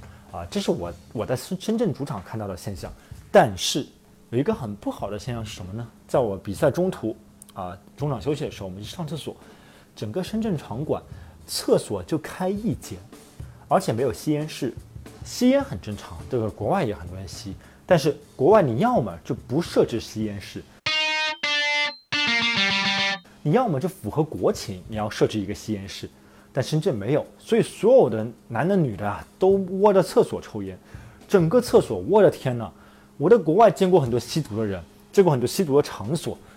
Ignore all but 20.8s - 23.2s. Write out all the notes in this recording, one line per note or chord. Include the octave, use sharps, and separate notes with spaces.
D#4
D4
D4
A#3
A#3
G3
G3
G3
G3